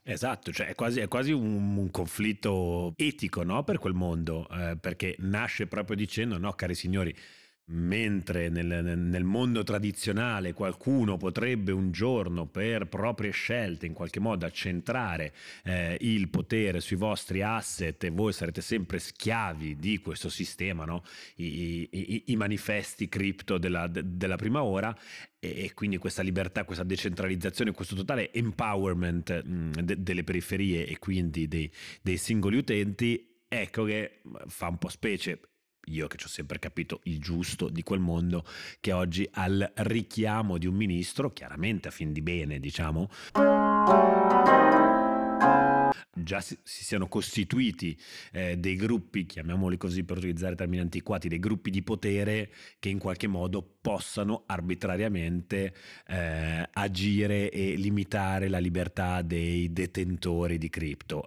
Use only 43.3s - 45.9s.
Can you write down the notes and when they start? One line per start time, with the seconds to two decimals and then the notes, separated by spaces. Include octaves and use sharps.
43.35 G#3 C#4
43.87 F#3 G3 A3
44.30 B3
44.46 D#3 C4 D#4 D#5
44.72 A3 E4
45.40 C#3 B3 C5 G#5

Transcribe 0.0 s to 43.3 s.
Esatto, cioè è quasi, è quasi un, un, conflitto etico no? per quel mondo, eh, perché nasce proprio dicendo no, cari signori, mentre nel, nel, mondo tradizionale qualcuno potrebbe un giorno per proprie scelte in qualche modo accentrare eh, il potere sui vostri asset e voi sarete sempre schiavi di questo sistema, no? I, i, I, manifesti cripto della, della prima ora e quindi questa libertà, questa decentralizzazione, questo totale empowerment de, delle periferie e quindi dei, dei singoli utenti, ecco che fa un po' specie io che ci ho sempre capito il giusto di quel mondo, che oggi al richiamo di un ministro, chiaramente a fin di bene, diciamo,